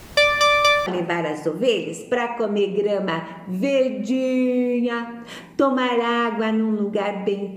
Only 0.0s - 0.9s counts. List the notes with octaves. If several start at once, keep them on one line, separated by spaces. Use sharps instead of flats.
D5 D6
D5 D6
D5 D6